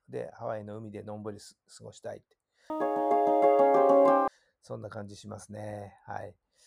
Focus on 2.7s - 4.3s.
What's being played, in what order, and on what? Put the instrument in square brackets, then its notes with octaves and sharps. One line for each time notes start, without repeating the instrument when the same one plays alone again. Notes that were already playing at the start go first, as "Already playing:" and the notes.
Already playing: [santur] D#4
G#4 C#5 F5
D#4
G#4 C#5 F5
D#4
G#4 C#5 F5
C#4
G4 C5
C#4
G4 C5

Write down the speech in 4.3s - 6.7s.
そんな感じしますね。はい。